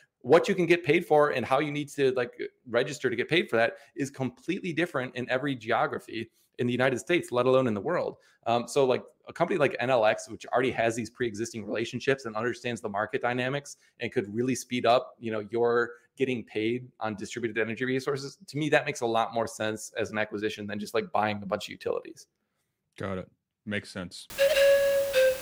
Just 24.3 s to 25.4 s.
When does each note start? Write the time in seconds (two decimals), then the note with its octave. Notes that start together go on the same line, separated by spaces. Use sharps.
24.39 C#5
24.49 D#5
24.54 C#5
25.14 C5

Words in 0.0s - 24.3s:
what you can get paid for and how you need to like register to get paid for that is completely different in every geography in the United States, let alone in the world. Um, so, like a company like Enel X, which already has these pre-existing relationships and understands the market dynamics and could really speed up, you know, your getting paid on distributed energy resources. To me, that makes a lot more sense as an acquisition than just like buying a bunch of utilities. Got it. Makes sense.